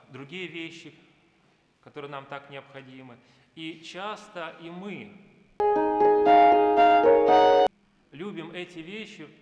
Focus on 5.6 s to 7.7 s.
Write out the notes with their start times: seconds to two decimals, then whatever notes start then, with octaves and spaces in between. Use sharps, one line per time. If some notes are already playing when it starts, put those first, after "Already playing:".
Already playing: G#4 D#5
5.76 D#4
6.00 G#4 D#5
6.26 D#4 F5
6.52 G#4 D#5
6.77 D#4 F5
7.03 A#4 C#5
7.28 D#4 F#5